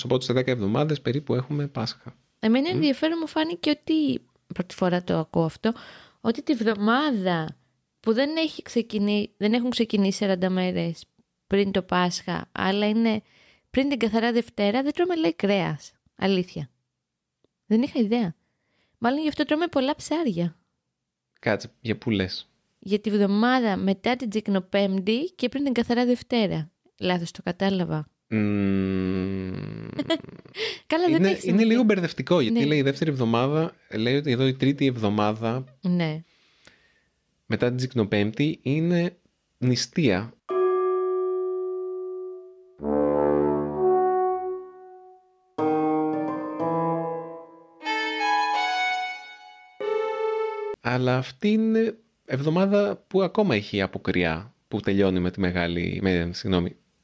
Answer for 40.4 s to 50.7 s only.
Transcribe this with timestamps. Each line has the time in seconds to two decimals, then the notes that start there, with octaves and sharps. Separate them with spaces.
40.49 F#4 E5 D6
42.81 D2
43.75 F#4
45.58 D#3
46.13 D5
46.28 C5
46.60 E3
47.82 D#4 A4
48.19 G#5 B5
48.53 F#5
49.81 G#4 A4 C5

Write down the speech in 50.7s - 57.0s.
Αλλά αυτή είναι εβδομάδα που ακόμα έχει αποκριά που τελειώνει με τη μεγάλη, με, συγγνώμη,